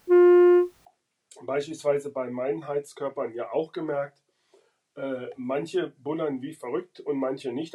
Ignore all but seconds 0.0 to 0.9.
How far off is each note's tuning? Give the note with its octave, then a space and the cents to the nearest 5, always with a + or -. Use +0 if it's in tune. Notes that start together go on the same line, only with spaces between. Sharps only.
F4 +25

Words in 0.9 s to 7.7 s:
beispielsweise bei meinen Heizkörpern ja auch gemerkt äh, manche bullern wie verrückt und manche nicht.